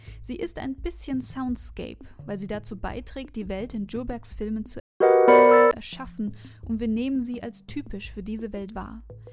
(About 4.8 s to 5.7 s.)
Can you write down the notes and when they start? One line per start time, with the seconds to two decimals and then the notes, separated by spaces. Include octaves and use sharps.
5.00 F#4 G4 A#4 B4 D#5 F#5
5.28 B3 A#4 C5 D5 B5 C#7
5.49 A#4 E6 A6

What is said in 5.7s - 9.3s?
erschaffen und wir nehmen sie als typisch für diese Welt wahr.